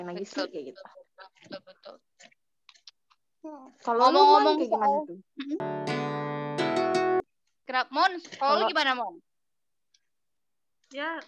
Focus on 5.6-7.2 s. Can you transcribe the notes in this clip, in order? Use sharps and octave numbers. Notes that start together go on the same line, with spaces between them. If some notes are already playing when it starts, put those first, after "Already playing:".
Already playing: D3 F#3 A3 G#4
D3 G#3 B3
B2 G#3 B3 E4
F#4
F#4